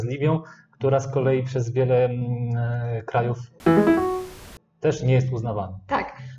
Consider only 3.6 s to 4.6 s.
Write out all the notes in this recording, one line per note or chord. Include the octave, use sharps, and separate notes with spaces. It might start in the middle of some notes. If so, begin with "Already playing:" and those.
E3
G#3
E4
F#4